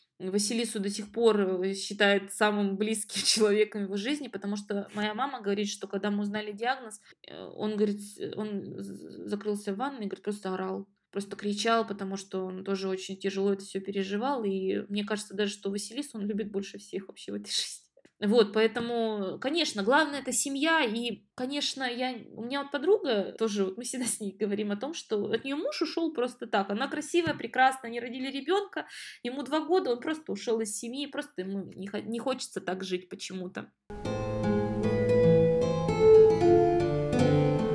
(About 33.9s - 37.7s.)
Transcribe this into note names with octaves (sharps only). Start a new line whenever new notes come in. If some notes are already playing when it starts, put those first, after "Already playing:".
Already playing: G#3
A2 C5
G#3
A2 B4
B4
E3
E3 C5
A4
A2
G#4
E4
D3 F4
D3 D4
B3
D3 C4
A3